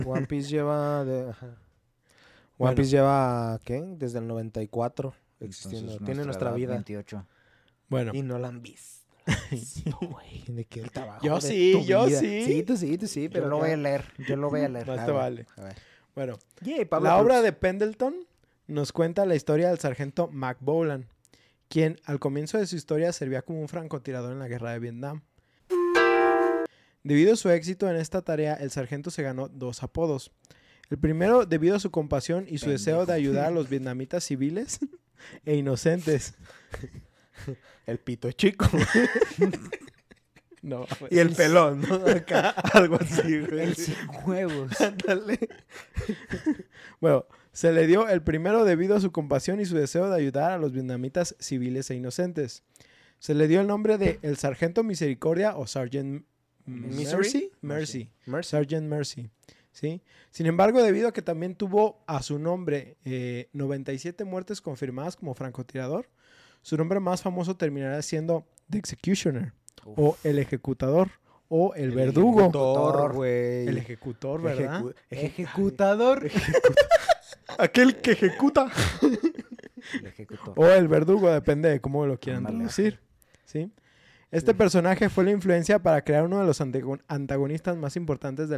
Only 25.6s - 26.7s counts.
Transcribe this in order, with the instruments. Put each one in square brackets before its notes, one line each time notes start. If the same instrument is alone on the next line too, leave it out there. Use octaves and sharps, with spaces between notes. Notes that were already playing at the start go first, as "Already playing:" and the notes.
[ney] F#4
F4
[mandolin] E4 G4 A#4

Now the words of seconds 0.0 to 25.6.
One Piece lleva de... One Bueno. Piece lleva, ¿qué? Desde el 94 existiendo. Entonces, Tiene nuestra vida. 28. Bueno, Y no la han visto. No, güey. De que el trabajo Yo de sí, tu yo vida. sí. Sí, tú sí, tú sí, pero... Yo lo voy a leer. Yo lo voy a leer. Más A te ver, vale. A ver. bueno. Pablo La obra de Pendleton nos cuenta la historia del sargento Mac Bolan, quien al comienzo de su historia servía como un francotirador en la guerra de Vietnam.